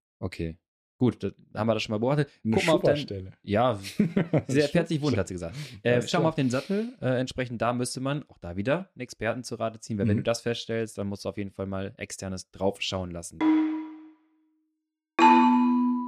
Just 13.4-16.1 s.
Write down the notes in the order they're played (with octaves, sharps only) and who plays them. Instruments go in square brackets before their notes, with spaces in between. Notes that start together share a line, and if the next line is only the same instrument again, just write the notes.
[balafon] D#4
[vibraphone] B3 B5 [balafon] E4 A5